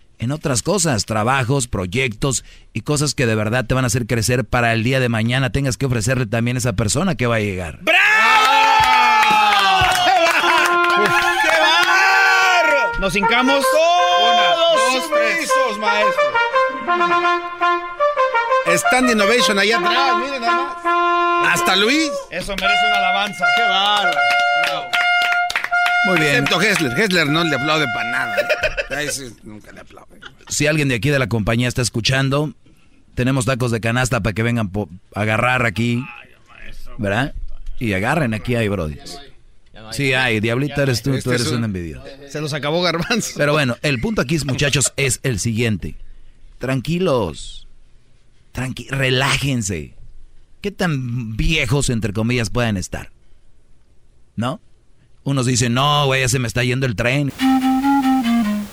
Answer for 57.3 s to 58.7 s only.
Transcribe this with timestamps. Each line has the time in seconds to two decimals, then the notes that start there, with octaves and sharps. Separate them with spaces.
57.40 C4
57.61 C4
57.82 C#4
58.02 C4
58.23 A#3
58.44 G#3